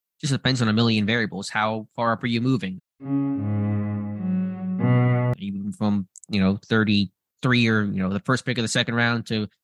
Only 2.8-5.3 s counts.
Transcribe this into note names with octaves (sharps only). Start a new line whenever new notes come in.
C#3
G#2
F#3
B2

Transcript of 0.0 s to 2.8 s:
Just depends on a million variables. How far up are you moving?